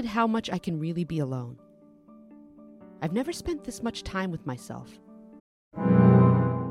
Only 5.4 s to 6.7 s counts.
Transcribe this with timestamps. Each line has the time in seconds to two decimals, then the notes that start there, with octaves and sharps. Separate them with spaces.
5.77 F#2 B2 E3 G3 G#3 C4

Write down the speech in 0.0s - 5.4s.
how much I can really be alone. I've never spent this much time with myself.